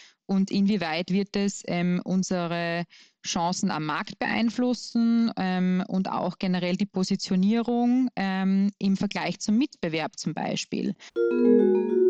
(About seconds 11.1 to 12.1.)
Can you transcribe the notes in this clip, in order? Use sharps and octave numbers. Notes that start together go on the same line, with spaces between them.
F4 A#4
B3 G#4
A#4
G#3 G#4
G#3 F#4
A#3 G#4
F4 F#4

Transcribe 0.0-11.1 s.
Und inwieweit wird es ähm, unsere Chancen am Markt beeinflussen ähm, und auch generell die Positionierung ähm, im Vergleich zum Mitbewerb zum Beispiel.